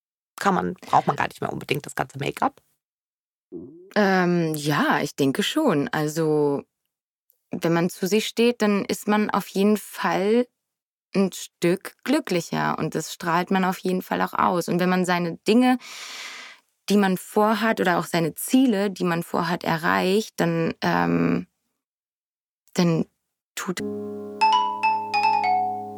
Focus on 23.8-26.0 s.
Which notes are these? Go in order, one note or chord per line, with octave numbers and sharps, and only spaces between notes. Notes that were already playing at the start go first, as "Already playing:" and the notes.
Already playing: G#2 G#3 C#4
A5
B5
A5
G#5
A5
G#5
F#5